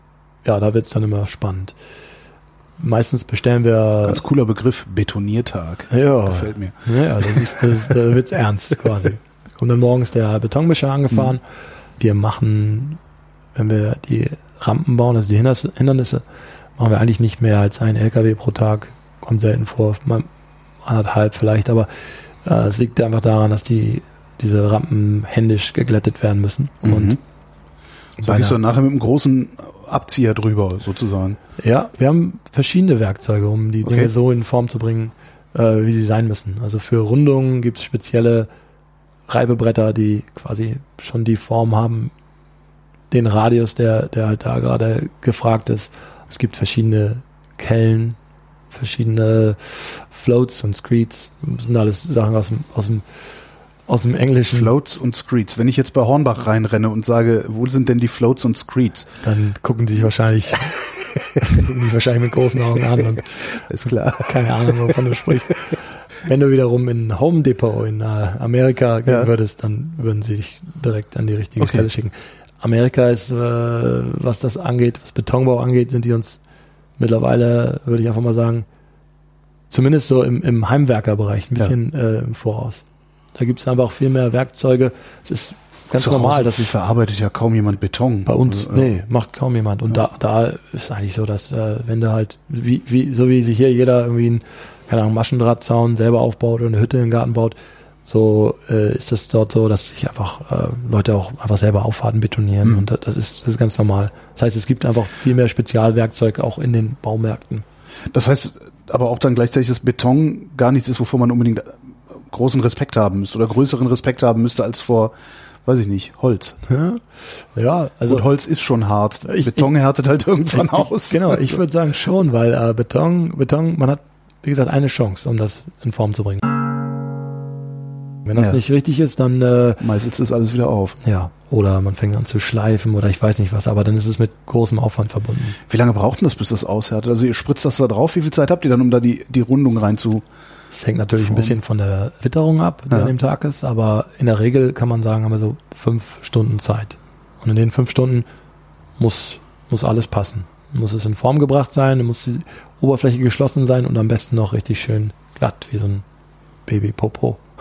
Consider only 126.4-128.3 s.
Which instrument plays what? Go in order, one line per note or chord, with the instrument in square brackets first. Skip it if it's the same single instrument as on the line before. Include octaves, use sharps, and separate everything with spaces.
[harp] C#3 A#3 C#4 G5 E6 F6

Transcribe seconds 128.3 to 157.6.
Wenn das Ja. nicht richtig ist, dann äh, Meißelt es alles wieder auf. Ja, oder man fängt an zu schleifen oder ich weiß nicht was, aber dann ist es mit großem Aufwand verbunden. Wie lange braucht denn das, bis das aushärtet? Also ihr spritzt das da drauf. Wie viel Zeit habt ihr dann, um da die, die Rundung rein zu... Es hängt natürlich Form. ein bisschen von der Witterung ab, die Ja. an dem Tag ist, aber in der Regel kann man sagen, haben wir so fünf Stunden Zeit. Und in den fünf Stunden muss, muss alles passen. Muss es in Form gebracht sein, muss die Oberfläche geschlossen sein und am besten noch richtig schön glatt, wie so ein Baby-Popo.